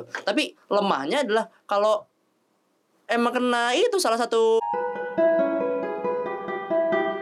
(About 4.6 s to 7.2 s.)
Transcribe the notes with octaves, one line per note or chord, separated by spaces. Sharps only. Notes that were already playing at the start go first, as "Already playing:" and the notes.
Already playing: G#5 A#5
B4
B4
E4
C#4
B4
G#4
B4
G4
G4
E4
G4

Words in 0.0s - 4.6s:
Tapi lemahnya adalah kalau emang kena itu salah satu